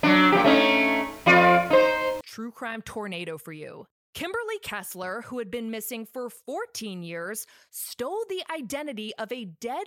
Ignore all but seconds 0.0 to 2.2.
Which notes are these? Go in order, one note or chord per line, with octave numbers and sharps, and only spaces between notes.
F#3 D4
A#2 F#3 G4
A3 C#4 D#4
F2 F4 D5
D#4 C5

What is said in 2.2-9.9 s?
true crime tornado for you. Kimberly Kessler, who had been missing for 14 years, stole the identity of a dead